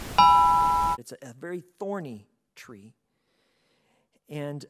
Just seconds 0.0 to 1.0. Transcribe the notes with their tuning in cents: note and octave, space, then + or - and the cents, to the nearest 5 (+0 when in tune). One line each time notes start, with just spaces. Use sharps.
G#5 -5 B5 +0 E6 +25